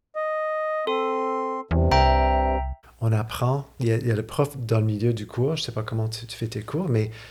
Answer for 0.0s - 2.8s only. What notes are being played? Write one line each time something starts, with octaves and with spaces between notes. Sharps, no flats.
D#5
C4 A4 C6
E2 G2 C3
C2 E5 G5 A#5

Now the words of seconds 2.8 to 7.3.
On apprend, il y, a, il y a le prof dans le milieu du cours, je ne sais pas comment tu, tu fais tes cours, mais